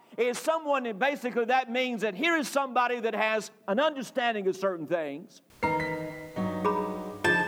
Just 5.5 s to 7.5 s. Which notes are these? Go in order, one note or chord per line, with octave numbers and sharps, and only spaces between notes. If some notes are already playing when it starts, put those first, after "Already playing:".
D#3 E3 D#4 B4 A#5 C7
B6
G2 F#3 D#4 F#4
G#4 A#5 B5
D3 F3 D#4 F4 G#4 A5 G6